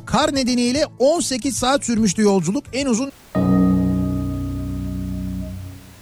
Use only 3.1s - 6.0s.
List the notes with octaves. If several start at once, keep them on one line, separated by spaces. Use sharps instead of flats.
B1 F#2 D#5